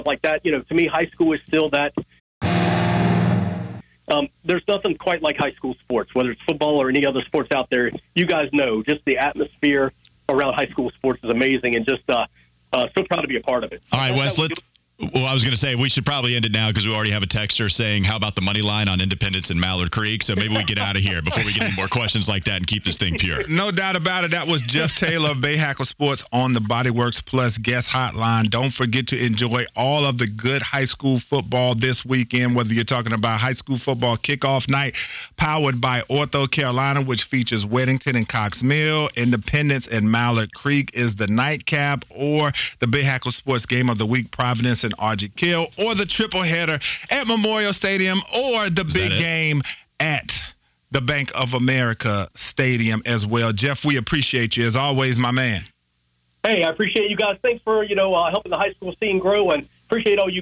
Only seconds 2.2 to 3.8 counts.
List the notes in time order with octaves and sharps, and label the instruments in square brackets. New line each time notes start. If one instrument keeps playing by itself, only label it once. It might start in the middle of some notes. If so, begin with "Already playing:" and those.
[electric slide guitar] G2 A#2 F3 D#4 F4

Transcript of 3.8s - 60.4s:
Um, there's nothing quite like high school sports, whether it's football or any other sports out there. You guys know, just the atmosphere around high school sports is amazing, and just uh, uh, so proud to be a part of it. All right, Wes, let's well, I was going to say we should probably end it now because we already have a texter saying, "How about the money line on Independence and Mallard Creek?" So maybe we get out of here before we get any more questions like that and keep this thing pure. No doubt about it. That was Jeff Taylor of Bahakel Sports on the Bodyworks Plus guest hotline. Don't forget to enjoy all of the good high school football this weekend. Whether you're talking about high school football kickoff night, powered by Ortho Carolina, which features Weddington and Cox Mill, Independence and Mallard Creek is the nightcap, or the Bahakel Sports game of the week, Providence and Ardrey Kell, or the triple header at Memorial Stadium, or the Is big game at the Bank of America Stadium as well. Jeff, we appreciate you as always, my man. Hey, I appreciate you guys. Thanks for you know uh, helping the high school scene grow, and appreciate all you